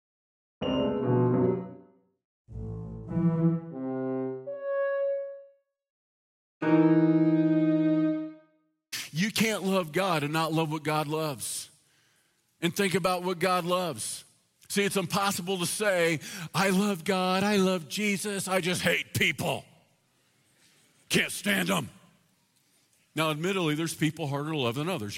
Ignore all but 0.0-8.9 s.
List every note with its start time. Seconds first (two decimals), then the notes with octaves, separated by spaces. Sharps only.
0.61 C#2 C4 D5 F7
0.77 C#3 G#3 A3 B3
1.02 B2 D3 F3
1.31 G2 B2 F#3
2.49 A1
3.06 E3
3.72 C3
4.47 C#5
6.62 E3 D#4 A#4